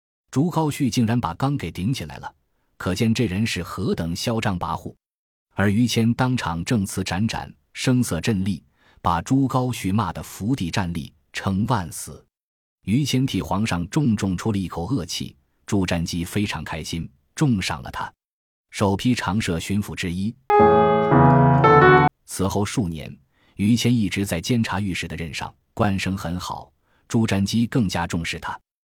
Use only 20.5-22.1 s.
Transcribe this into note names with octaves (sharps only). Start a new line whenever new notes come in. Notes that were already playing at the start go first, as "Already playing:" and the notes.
Already playing: G#4
A2 E3
E2 C#3 E3
E2 D3 A4
F#4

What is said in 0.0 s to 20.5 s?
朱高煦竟然把缸给顶起来了，可见这人是何等嚣张跋扈。而于谦当场证词斩斩。声色震厉，把朱高煦骂得伏地站立，称万死。于谦替皇上重重出了一口恶气，朱瞻基非常开心，重赏了他，首批常设巡抚之一。